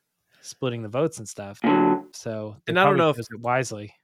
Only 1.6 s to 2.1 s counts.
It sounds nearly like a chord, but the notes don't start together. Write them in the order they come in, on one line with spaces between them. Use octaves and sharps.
A#2 D3 F#3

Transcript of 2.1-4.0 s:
So and I don't know if wisely.